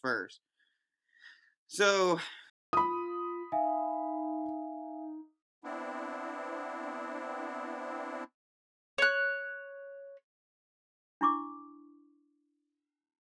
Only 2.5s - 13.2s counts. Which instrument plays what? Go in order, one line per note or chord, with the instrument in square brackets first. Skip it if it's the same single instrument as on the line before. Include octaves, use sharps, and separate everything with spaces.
[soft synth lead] F4 [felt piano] B5 D#6
[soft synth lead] D#4 [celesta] E5 F5 G#5
[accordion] B3 C4 D4 E4
[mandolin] C#5 F#6
[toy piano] D4 E4 C#6 D6